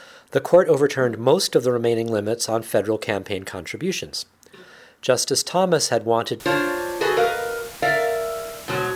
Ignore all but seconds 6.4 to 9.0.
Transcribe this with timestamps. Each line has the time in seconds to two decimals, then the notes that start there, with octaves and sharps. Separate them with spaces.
6.46 D4 F4 C5 C#5
7.01 F#4 G#4 A4 B4 D#5
7.17 A#4 B4 D#5 F5
7.82 A#4 D5 E5 F5
8.68 G#2 B2 F#3